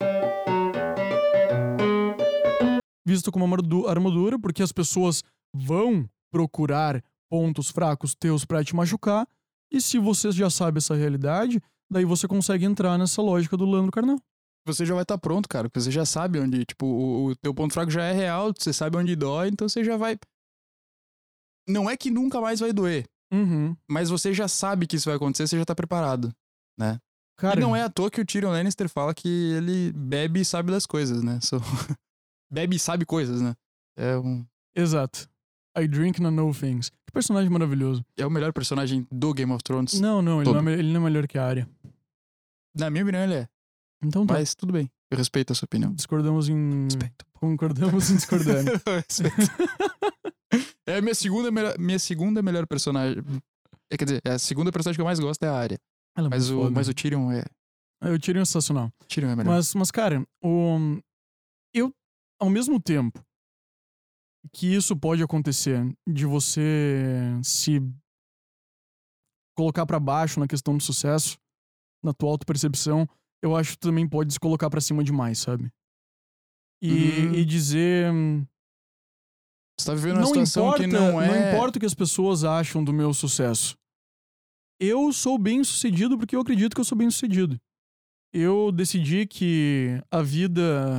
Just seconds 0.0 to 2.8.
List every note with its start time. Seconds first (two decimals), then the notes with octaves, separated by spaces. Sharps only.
0.01 G3
0.22 G4
0.47 F#3
0.74 E2
0.97 G3
1.11 D5
1.34 G3
1.49 B2
1.79 G#3
2.19 D5
2.44 C#5
2.60 B3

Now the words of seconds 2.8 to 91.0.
Vista como armadu- armadura, porque as pessoas vão procurar pontos fracos teus pra te machucar. E se você já sabe essa realidade, daí você consegue entrar nessa lógica do Leandro Carnal. Você já vai estar pronto, cara, porque você já sabe onde, tipo, o, o teu ponto fraco já é real, você sabe onde dói, então você já vai. Não é que nunca mais vai doer, Uhum. mas você já sabe que isso vai acontecer, você já tá preparado. Cara, E não é à toa que o Tyrion Lannister fala que ele bebe e sabe das coisas, né? So- bebe e sabe coisas, né? É, um... Exato. I drink and I know things. Personagem maravilhoso. é o melhor personagem do Game of Thrones. Não, não, ele não, é, ele não é melhor que a área. Na minha opinião, ele é. Então tá. Mas tudo bem. Eu respeito a sua opinião. Discordamos em. Respeito. Concordamos em discordar. Respeito. é a minha segunda, melhor, minha segunda melhor personagem. É, quer dizer, a segunda personagem que eu mais gosto é a área. Ela é Mas o, foda. mas o Tyrion é. Eu tirei um sensacional. Tyrion é melhor. Mas, mas cara, o... eu, ao mesmo tempo que isso pode acontecer de você se colocar pra baixo na questão do sucesso, na tua autopercepção, eu acho que tu também pode se colocar pra cima demais, sabe? E, Uhum. e dizer. Você tá vivendo uma Não situação importa, que não é. importa o que as pessoas acham do meu sucesso. Eu sou bem sucedido porque eu acredito que eu sou bem sucedido. Eu decidi que a vida